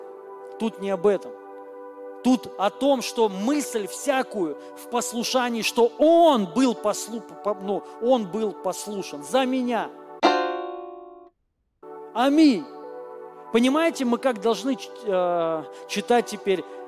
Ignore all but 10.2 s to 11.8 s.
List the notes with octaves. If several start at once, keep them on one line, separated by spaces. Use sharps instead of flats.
D4 F4 F#4 A#4 C5